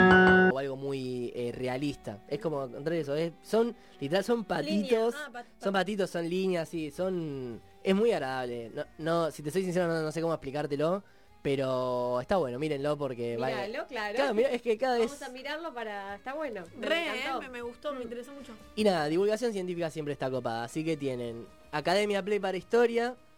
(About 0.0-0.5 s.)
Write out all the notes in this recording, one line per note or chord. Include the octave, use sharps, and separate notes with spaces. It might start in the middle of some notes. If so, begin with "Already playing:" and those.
Already playing: F#3 G#6
F#6
F#6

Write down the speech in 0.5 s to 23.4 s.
o algo muy eh, realista. Es como, eso, es- son, literal, son patitos, pat- son patitos, son líneas, sí, son... Es muy agradable. No, no, si te soy sincero, no, no sé cómo explicártelo, pero está bueno, mírenlo porque... vale- Míralo, claro. Claro, mira, es que cada vez... Vamos a mirarlo para... Está bueno. me Re, eh, me, me gustó, me interesó mucho. Y nada, divulgación científica siempre está copada. Así que tienen Academia Play para historia,